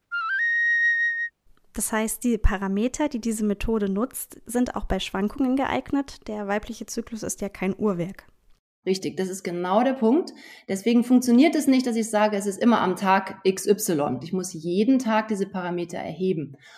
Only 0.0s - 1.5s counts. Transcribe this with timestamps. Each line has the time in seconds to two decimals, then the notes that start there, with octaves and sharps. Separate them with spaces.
0.12 F6
0.21 E6
0.29 G6
0.39 A#6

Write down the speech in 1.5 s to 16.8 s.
Das heißt, die Parameter, die diese Methode nutzt, sind auch bei Schwankungen geeignet. Der weibliche Zyklus ist ja kein Uhrwerk. Richtig, das ist genau der Punkt. Deswegen funktioniert es nicht, dass ich sage, es ist immer am Tag XY. Ich muss jeden Tag diese Parameter erheben.